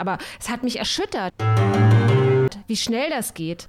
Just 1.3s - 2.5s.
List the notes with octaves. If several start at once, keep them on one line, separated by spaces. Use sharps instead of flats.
A2
G2
A2
A#2
C3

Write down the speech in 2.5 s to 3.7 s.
wie schnell das geht.